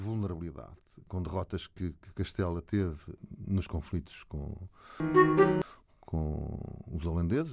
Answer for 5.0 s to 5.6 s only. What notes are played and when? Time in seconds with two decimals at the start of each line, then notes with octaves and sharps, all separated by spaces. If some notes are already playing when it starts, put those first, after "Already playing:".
Already playing: D#3 E3
5.14 D#3 F#4
5.37 F#3 G4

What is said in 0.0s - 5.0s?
vulnerabilidade, com derrotas que, que Castela teve nos conflitos com